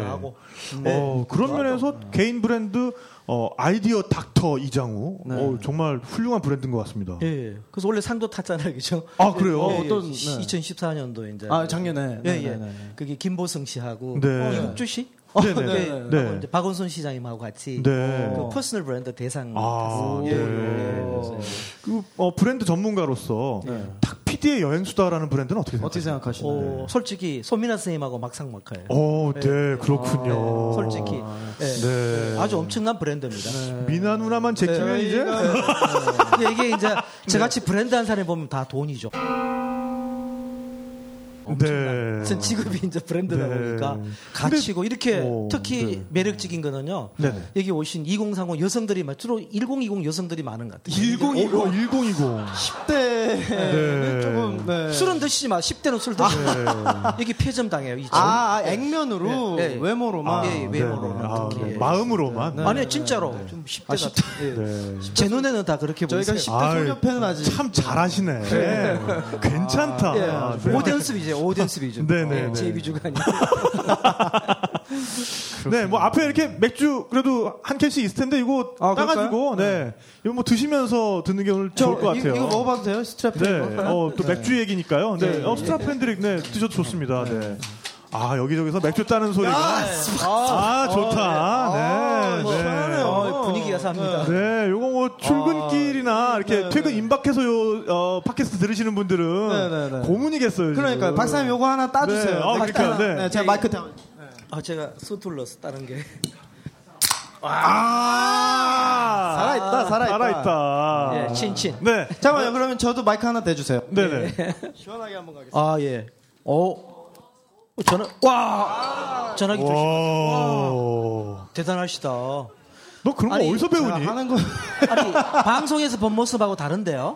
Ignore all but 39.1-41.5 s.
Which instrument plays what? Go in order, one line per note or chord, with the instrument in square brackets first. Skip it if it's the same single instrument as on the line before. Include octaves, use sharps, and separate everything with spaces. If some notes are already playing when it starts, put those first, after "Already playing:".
[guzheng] B3 C4 A#4 D#5 E5